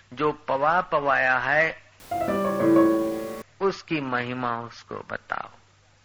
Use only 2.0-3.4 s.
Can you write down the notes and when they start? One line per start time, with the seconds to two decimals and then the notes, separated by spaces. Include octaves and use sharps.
2.11 F5
2.21 E5
2.28 G3 D5
2.45 C#5
2.60 A2 C#5
2.76 C#5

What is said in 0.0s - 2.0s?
जो पवा पवाया है,